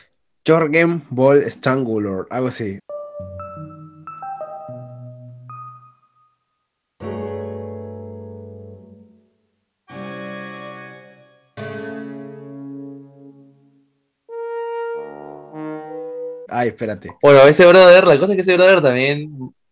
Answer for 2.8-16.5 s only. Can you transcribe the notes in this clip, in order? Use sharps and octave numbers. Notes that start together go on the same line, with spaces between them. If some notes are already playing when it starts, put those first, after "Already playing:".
D5
F#2
E6
D#3
E6
G5
D#5
B2
D#6
G2 F#3 A3 G#4
C3 G3 C#4 E4 F#4 D5 G#5 D6
C#3 A3
A#4
D2
D#3
B4